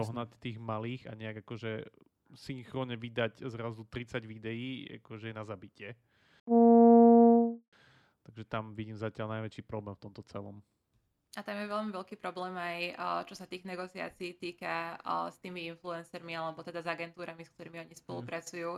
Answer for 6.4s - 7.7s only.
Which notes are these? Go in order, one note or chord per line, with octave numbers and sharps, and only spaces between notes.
A#3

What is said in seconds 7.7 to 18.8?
Takže tam vidím zatiaľ najväčší problém v tomto celom. A tam je veľmi veľký problém aj, eh, čo sa tých negociácií týka eh, s tými influencermi alebo teda s agentúrami, s ktorými oni spolupracujú.